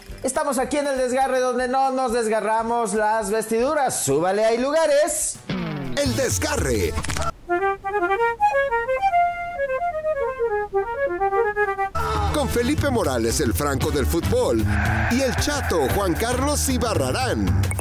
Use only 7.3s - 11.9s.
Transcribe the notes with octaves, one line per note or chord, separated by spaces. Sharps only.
F4
G4
G4
G#4
F4
G4
A#4
G#5
C#5
A#4
C5
G5
F5
C#5
C5
F5
D#5
D#5
C#5
A#4
C5
A#4
G#4
G4
A#4
C#5
F4
G4
G4
A#4
G#4
G#4
G4
G4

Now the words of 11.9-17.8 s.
Con Felipe Morales, el Franco del Fútbol. Y el Chato Juan Carlos Ibarrarán.